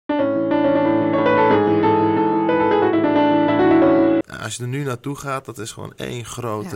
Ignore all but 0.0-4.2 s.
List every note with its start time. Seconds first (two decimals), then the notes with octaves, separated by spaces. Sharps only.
0.09 D4
0.19 A2 C#4
0.36 E3
0.51 A2 D4
0.64 E3 C#4
0.75 D4
0.85 A2
1.01 E3
1.13 A2 C#5
1.26 B4
1.34 E3 A4
1.50 G#2 G#4
1.67 E3
1.83 G#2 A4
2.00 E3
2.16 G#2 A4
2.33 E3
2.49 G#2 B4
2.60 A4
2.66 E3
2.71 G#4
2.82 A2 F#4
2.93 E4
2.98 E3
3.04 D4
3.15 A2 D4
3.31 E3
3.48 A2 E4
3.59 F#4
3.64 E3
3.71 E4
3.81 A2 C#4
3.98 E3